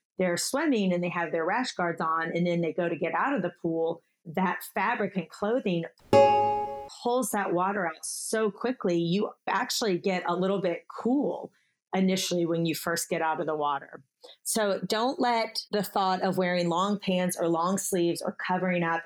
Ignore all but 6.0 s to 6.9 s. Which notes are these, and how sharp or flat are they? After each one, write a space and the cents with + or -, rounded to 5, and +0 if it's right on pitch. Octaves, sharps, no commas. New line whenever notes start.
G#4 +5 C#5 +0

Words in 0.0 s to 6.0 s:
they're swimming and they have their rash guards on and then they go to get out of the pool. That fabric and clothing